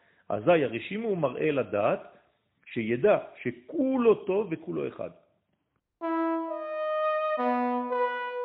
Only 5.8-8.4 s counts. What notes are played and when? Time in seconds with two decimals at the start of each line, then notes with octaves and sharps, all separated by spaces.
6.02 E4
6.50 D#5
7.38 B3
7.91 B4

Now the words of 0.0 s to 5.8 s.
אזי הרשימו מראה לדעת שידע שכולו טוב וכולו אחד.